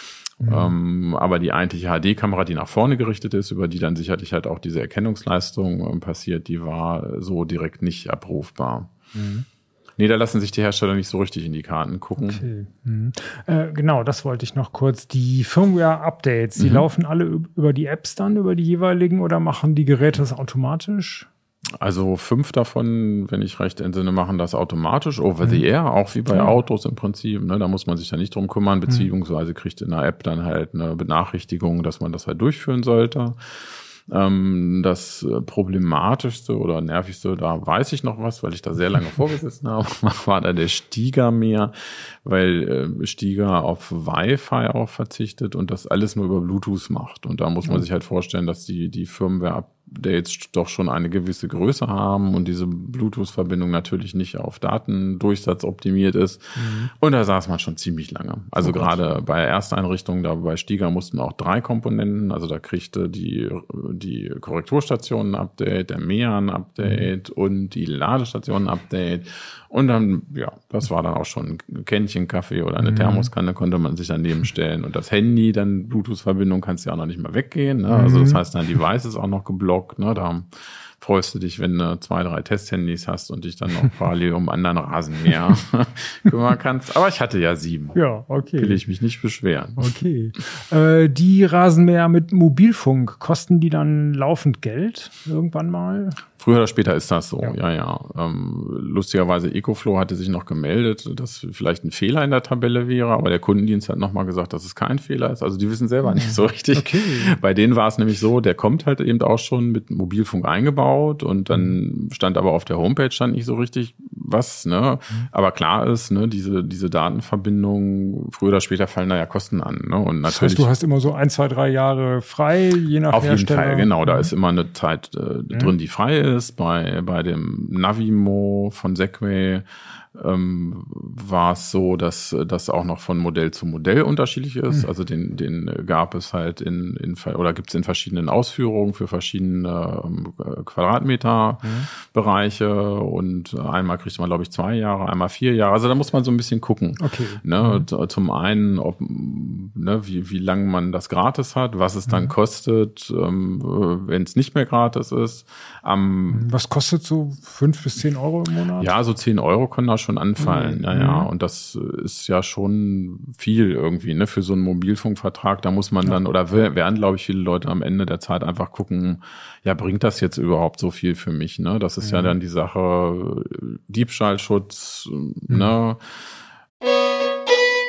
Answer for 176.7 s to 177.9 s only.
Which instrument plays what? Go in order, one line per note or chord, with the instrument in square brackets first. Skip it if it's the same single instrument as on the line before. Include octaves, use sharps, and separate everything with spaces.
[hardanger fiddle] B3 C#5
B4